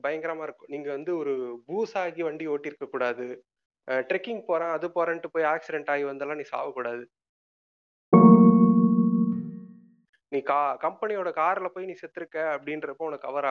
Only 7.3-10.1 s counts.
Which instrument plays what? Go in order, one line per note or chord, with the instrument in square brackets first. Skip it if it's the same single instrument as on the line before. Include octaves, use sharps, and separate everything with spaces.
[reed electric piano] E3 F#3 A3 A#3 C#6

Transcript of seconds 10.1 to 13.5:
நீ கா கம்பெனியோட கார்ல போய் நீ செத்துருக்க அப்படின்றப்போ உனக்கு கவர்